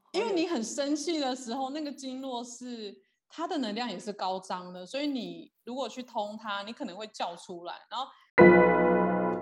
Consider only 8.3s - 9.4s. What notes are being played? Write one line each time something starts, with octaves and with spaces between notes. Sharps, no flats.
B1 F3 F4 B4 B6